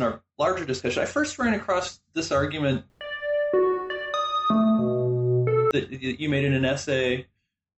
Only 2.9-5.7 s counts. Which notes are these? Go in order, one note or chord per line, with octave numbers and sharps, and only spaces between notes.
D5
F#4
D5
D#6
A3
B2
A4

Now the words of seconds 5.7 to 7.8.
that you made in an essay,